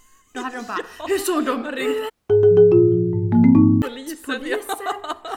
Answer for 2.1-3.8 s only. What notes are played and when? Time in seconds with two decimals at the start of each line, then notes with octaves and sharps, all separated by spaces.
2.29 G#2 G#4
2.43 G#4
2.50 F3
2.57 G#4
2.71 A#2 F4
2.92 F3
3.13 G#2
3.32 F3 A#3
3.44 C4
3.55 G#2 D#4